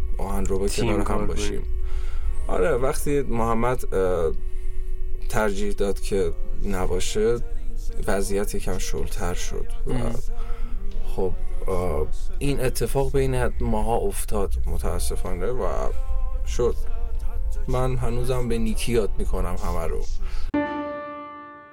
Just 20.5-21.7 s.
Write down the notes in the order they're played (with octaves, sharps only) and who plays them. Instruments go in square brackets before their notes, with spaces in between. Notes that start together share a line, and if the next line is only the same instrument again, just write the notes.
[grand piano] D4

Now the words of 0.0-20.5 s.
آهن رو کنار هم باشیم. آره وقتی محمد ترجیح داد که نباشه وضعیت یکم شلتر شد و خب این اتفاق بین ماها افتاد متاسفانه و شد. من هنوزم به نیکی یاد می‌کنم همه رو.